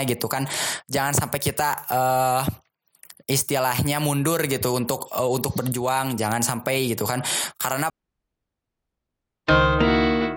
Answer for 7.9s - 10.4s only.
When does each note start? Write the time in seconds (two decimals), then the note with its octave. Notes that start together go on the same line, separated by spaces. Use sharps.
9.48 C#2 D#3 D#4 C5
9.80 A#3 E4 F#4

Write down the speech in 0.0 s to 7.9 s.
gitu kan. Jangan sampai kita uh, istilahnya mundur gitu untuk uh, untuk berjuang jangan sampai gitu kan. Karena